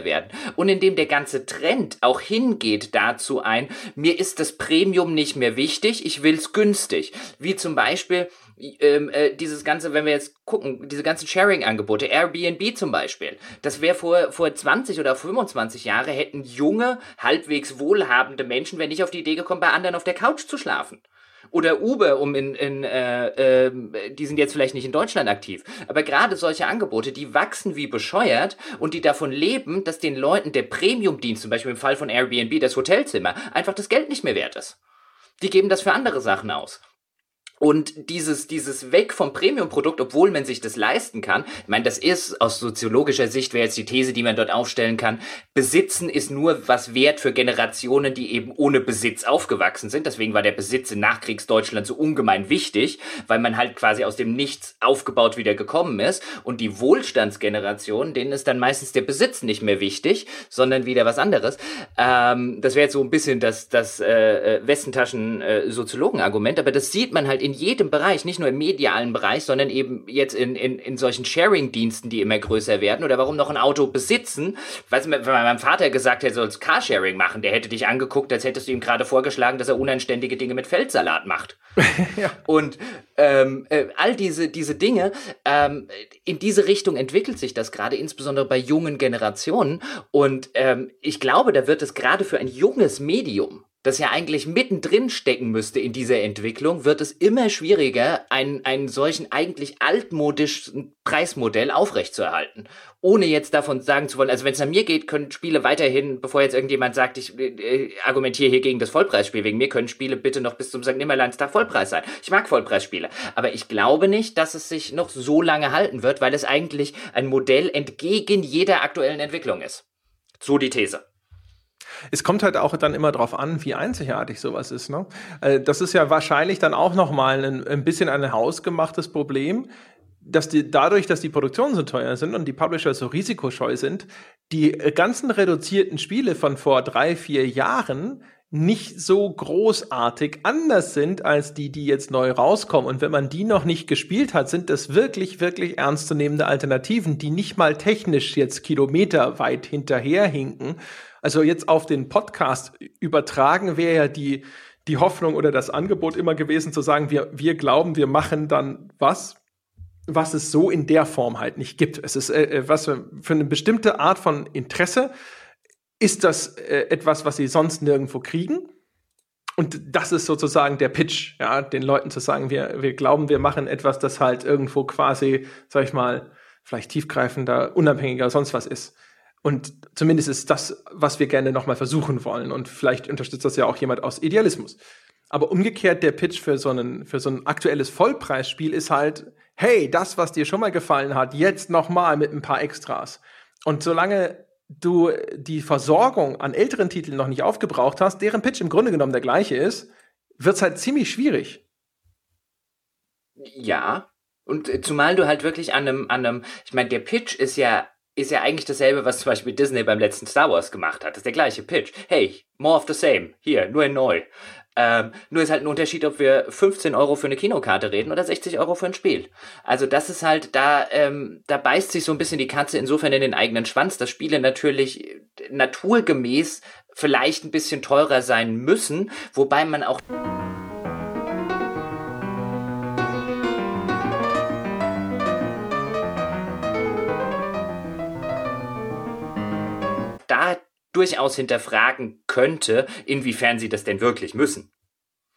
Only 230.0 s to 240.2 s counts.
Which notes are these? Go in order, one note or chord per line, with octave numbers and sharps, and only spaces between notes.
B3 D#4
F#2 D#4
F#2
F#2
G#3
E2
G#3
A#3 D#4
F#3 E4
F4
F#3 F#4
A#3 F#4
D#3
D#3
B2
G3
B2
B3
B2
B2
A#2 F#4
B3
B3
A#3 F4
G3
F#2
A#2 F#4
A#2 G4
C#5
A#3 D5
D5
A#2 D#5
A#2
G3
G2 E5
G2
B3
D5
F3 D#5
A#2
G#3
C#3 D5
A3
D#5
F2
E2 D#5
F#3
E2
A2 D#5
B3 A4
G#4
G#3 A4
D#3 B4
G3 C5
C#5
G3 D5
F2 D#5
F2
E3
E3 E5
C3
D#5
C3 E5
D#5
B2 D5
B2
A3
D#3
A#3
D#3
G#2
D#3
G#2
G3 C#5
A#2